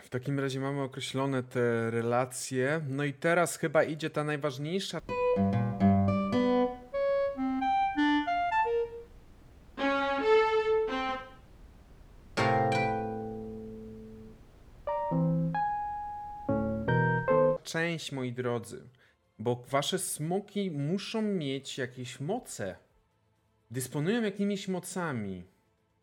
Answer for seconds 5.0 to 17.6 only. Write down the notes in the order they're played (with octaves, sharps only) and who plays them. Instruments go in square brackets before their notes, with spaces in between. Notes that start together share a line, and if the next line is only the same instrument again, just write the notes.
[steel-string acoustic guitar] B4
G2
A#2
G2
D5
B3
[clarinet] C#5
C4
G5
D4
F5
A5
A#4
[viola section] C#4
A4
C4
[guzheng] A2 C3 G4 A#4 C5 F5
B4 G5
[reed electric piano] D5 A#5
E3 C4
G#5
D2 A2 C#4
E2 B2 A#4 A#5 G6
D#3 B3 A4 C5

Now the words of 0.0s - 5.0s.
w takim razie mamy określone te relacje. No i teraz chyba idzie ta najważniejsza